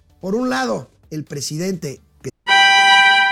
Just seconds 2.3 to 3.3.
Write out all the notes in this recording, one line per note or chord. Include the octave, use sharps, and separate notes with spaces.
G5 B5